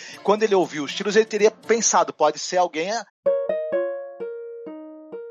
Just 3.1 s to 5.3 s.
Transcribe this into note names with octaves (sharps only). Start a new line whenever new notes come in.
A#4 C#5
D#5
F4 C#5
A#4
D#4
A#4